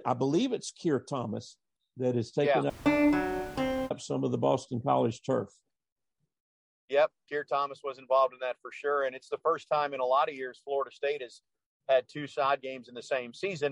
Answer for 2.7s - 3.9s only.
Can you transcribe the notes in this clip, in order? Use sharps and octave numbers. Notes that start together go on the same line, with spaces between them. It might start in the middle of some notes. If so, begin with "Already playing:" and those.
D4
F#3
C4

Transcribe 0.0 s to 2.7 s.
I believe it's Keir Thomas that is taking yeah.